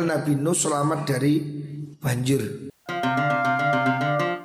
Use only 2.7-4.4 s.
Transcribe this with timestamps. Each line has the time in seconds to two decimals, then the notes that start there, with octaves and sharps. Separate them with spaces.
2.89 F3 F5
3.03 C3
3.17 D3
3.30 C3
3.45 C3
3.59 D3
3.73 C3
3.86 C3
4.01 D3
4.19 F3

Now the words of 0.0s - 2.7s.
Nabi Nuh selamat dari banjir.